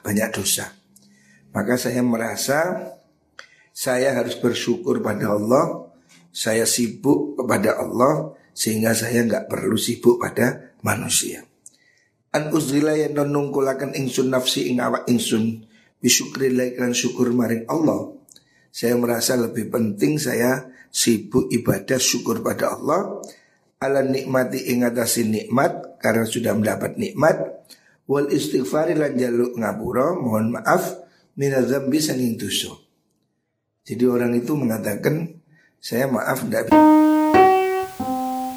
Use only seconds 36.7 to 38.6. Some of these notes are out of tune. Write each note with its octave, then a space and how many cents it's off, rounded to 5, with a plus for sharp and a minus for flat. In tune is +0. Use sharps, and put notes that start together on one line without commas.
D#4 -20
F#4 +35
C4 -25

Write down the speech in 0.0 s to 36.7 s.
banyak dosa. Maka saya merasa saya harus bersyukur pada Allah, saya sibuk kepada Allah sehingga saya nggak perlu sibuk pada manusia. An uzrila yang nungkulakan ingsun nafsi ing awak ingsun bisyukrillah kan syukur maring Allah. Saya merasa lebih penting saya sibuk ibadah syukur pada Allah ala nikmati ingatasi nikmat karena sudah mendapat nikmat wal istighfari lan jaluk ngapura mohon maaf minadzambi sanging dosa. Jadi orang itu mengatakan saya maaf tidak